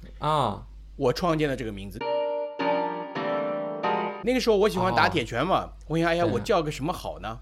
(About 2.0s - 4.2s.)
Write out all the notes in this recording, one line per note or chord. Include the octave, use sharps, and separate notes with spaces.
D4 A#4
F3 G3 C#4 D4 A#4
D3 E3 G3 A3 A#3 C4
F3 G3 G#3 F#4 G#4 A#4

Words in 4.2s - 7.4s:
那个时候我喜欢打铁拳嘛，我想哎呀，我叫个什么好呢？